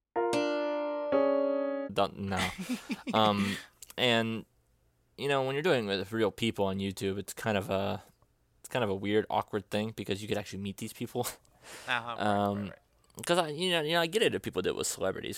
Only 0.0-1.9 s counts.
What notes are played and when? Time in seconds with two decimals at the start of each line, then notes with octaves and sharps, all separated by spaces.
0.16 F4 A#4
0.33 D4
1.12 C#4 G#4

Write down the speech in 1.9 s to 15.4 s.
don't, no. um, and you know, when you're doing it with real people on YouTube, it's kind of a it's kind of a weird, awkward thing because you could actually meet these people. Uh-huh, um, right, right because I you know you know I get it if people do it with celebrities